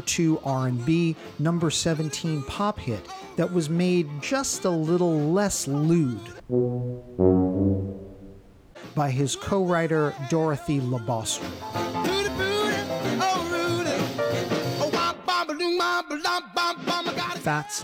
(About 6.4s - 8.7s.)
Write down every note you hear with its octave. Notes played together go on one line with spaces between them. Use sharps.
B2
F#2
G2